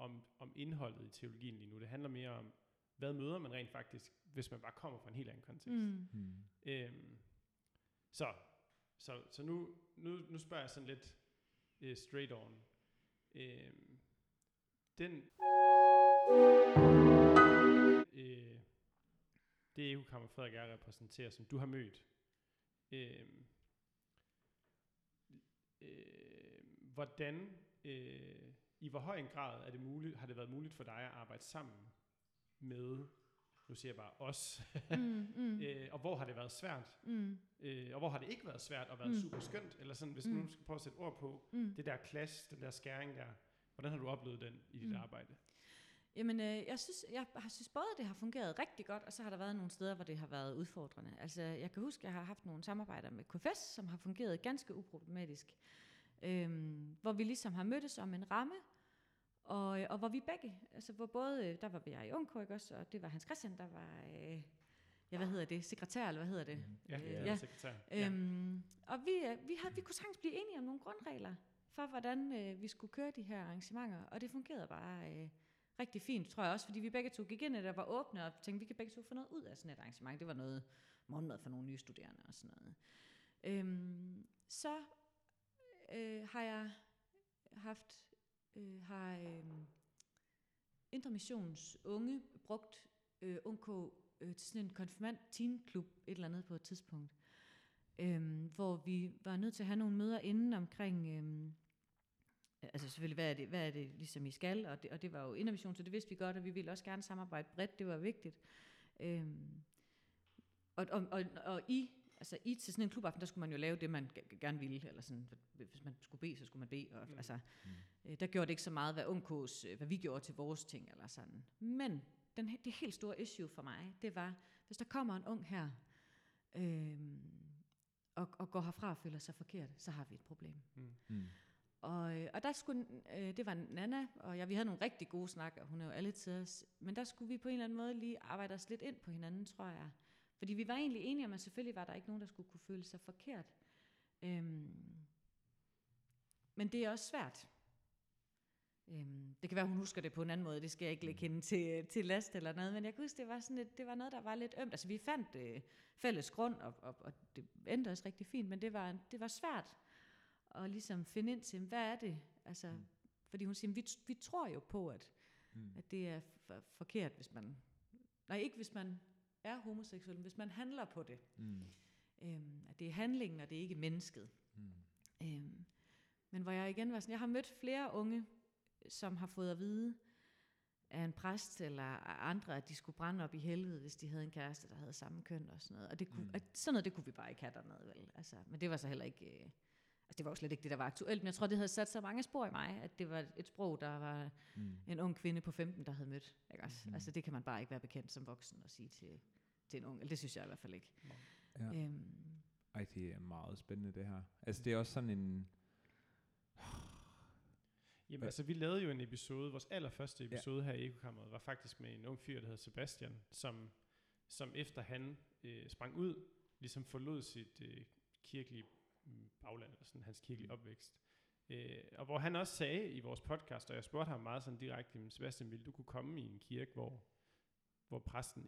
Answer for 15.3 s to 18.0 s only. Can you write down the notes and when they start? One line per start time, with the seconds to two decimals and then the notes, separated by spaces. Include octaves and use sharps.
15.42 F#4 C#5 G#5
16.27 B3 D#4 G4 B4
16.76 D#2 A2 E3 G4
17.36 D#6 F#6 B6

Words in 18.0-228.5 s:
øh, det EU-kammer Frederik er repræsenterer, som du har mødt, øh, øh, hvordan, øh, i hvor høj en grad er det muligt, har det været muligt for dig at arbejde sammen med, nu siger jeg bare os, Mm, mm, øh, og hvor har det været svært? mm, Øh, og hvor har det ikke været svært og været Mm. super skønt? Eller sådan, hvis. Mm. nu skal prøve at sætte ord på mm. det der clash, den der skæring der. Hvordan har du oplevet den i dit Mm. arbejde? Jamen, øh, jeg synes, jeg har synes både, at det har fungeret rigtig godt, og så har der været nogle steder, hvor det har været udfordrende. Altså, jeg kan huske, at jeg har haft nogle samarbejder med KFS, som har fungeret ganske uproblematisk. Øhm, hvor vi ligesom har mødtes om en ramme, og, og hvor vi begge, altså hvor både, øh, der var jeg i Ungkår, ikke også, og det var Hans Christian, der var, øh, ja, hvad hedder det, sekretær, eller hvad hedder det? Ja, Øh, ja. ja. sekretær. Ja. Øhm, og vi, øh, vi, havde, vi kunne sagtens blive enige om nogle grundregler for, hvordan øh, vi skulle køre de her arrangementer, og det fungerede bare øh, rigtig fint, tror jeg også, fordi vi begge to gik ind og var åbne, og tænkte, vi kan begge to få noget ud af sådan et arrangement. Det var noget morgenmad for nogle nye studerende og sådan noget. Øhm, så øh, har jeg haft, øh, har øh, Intermissions unge brugt øh, UNK øh, til sådan en konfirmand teenklub et eller andet på et tidspunkt, øh, hvor vi var nødt til at have nogle møder inden omkring, Øh, altså selvfølgelig, hvad er, det, hvad er det ligesom I skal, og det, og det var jo innovation, så det vidste vi godt, og vi ville også gerne samarbejde bredt, det var vigtigt. Øhm, og, og, og, og I, altså I til sådan en klubaften, der skulle man jo lave det, man g- gerne ville, eller sådan, hvis man skulle bede, så skulle man bede, og Mm. mm. altså, øh, der gjorde det ikke så meget, hvad UNK's, øh, hvad vi gjorde til vores ting, eller sådan. Men den, det helt store issue for mig, det var, hvis der kommer en ung her, øhm, og, og går herfra og føler sig forkert, så har vi et problem. Mm. Mm. Og, øh, og der skulle, øh, det var Nana, og jeg, vi havde nogle rigtig gode snakker, hun er jo alle til os, men der skulle vi på en eller anden måde lige arbejde os lidt ind på hinanden, tror jeg. Fordi vi var egentlig enige om, at selvfølgelig var der ikke nogen, der skulle kunne føle sig forkert. Øhm, men det er også svært. Øhm, det kan være, hun husker det på en anden måde, det skal jeg ikke lægge hende til, til last eller noget, men jeg kan huske, det var, sådan et, det var noget, der var lidt ømt. Altså vi fandt øh, fælles grund, og, og, og det endte også rigtig fint, men det var, det var svært at ligesom finde ind til, hvad er det? Altså, Mm. Fordi hun siger, vi, vi tror jo på, at, Mm. at det er for, forkert, hvis man... Nej, ikke hvis man er homoseksuel, hvis man handler på det. Mm. Øhm, at det er handlingen, og det er ikke mennesket. Mm. Øhm, men hvor jeg igen var sådan, jeg har mødt flere unge, som har fået at vide af en præst eller andre, at de skulle brænde op i helvede, hvis de havde en kæreste, der havde samme køn og sådan noget. Og det kunne, Mm. mm. at sådan noget, det kunne vi bare ikke have dernede, vel? Altså, men det var så heller ikke... Øh, Altså, det var jo slet ikke det, der var aktuelt, men jeg tror, det havde sat så mange spor i mig, at det var et sprog, der var Mm. en ung kvinde på 15, der havde mødt. Ikke også? Mhm. Altså, det kan man bare ikke være bekendt som voksen og sige til, til en ung. Eller det synes jeg i hvert fald ikke. Ja. Øhm, Ej, det er meget spændende det her. Altså det er også sådan en... Jamen altså, vi lavede jo en episode, vores allerførste episode ja. her i Ekokammeret, var faktisk med en ung fyr, der hedder Sebastian, som, som efter han øh, sprang ud, ligesom forlod sit øh, kirkelige mm, bagland, eller sådan hans kirkelige opvækst. Øh, og hvor han også sagde i vores podcast, og jeg spurgte ham meget sådan direkte, "Men Sebastian, ville du kunne komme i en kirke, hvor, hvor præsten